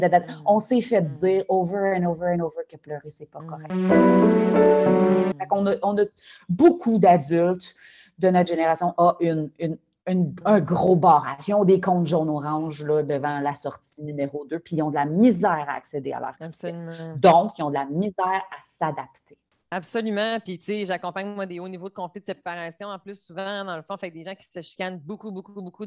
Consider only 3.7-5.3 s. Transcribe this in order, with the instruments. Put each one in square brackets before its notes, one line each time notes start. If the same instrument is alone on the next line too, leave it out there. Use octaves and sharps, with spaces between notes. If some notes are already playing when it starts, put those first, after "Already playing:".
Already playing: [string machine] F#3
[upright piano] G3 B3 E4 B4
A3
D4 A4
[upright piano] F#3 [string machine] G3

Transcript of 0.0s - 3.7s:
Mm. On s'est fait mm. dire over and over and over que pleurer, c'est pas correct.